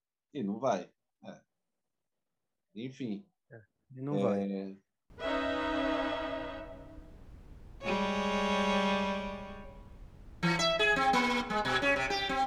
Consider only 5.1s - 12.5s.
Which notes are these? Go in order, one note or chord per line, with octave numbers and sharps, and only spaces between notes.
C#4 D#4 B4 E5
G3 G#3 C#5
E3
E5
G#4
C4
A#3
G#3
B2
C#4
C3
G4
C4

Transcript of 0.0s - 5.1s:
E não vai. É. Enfim. E não vai. é,